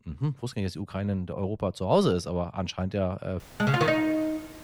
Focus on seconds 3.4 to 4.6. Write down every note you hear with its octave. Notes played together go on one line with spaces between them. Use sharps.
G#3
C#3
F4
D#3
D#4